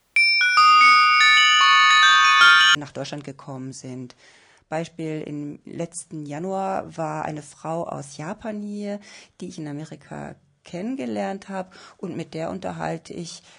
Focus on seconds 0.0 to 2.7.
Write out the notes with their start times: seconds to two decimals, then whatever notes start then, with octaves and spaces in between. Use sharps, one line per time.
0.16 D7
0.41 F#6
0.57 D#6
0.81 C#7
1.21 A6
1.37 F#7
1.61 C#6
1.91 A6
2.03 G6
2.24 D#7
2.41 F6
2.61 F#7